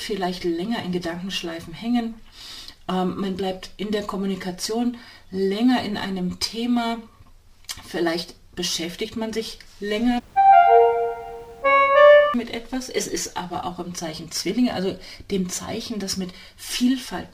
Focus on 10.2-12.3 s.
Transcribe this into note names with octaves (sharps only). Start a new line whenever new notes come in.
G5
F5
A#4
C#5
D5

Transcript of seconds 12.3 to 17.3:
mit etwas. Es ist aber auch im Zeichen Zwillinge, also dem Zeichen, das mit Vielfalt,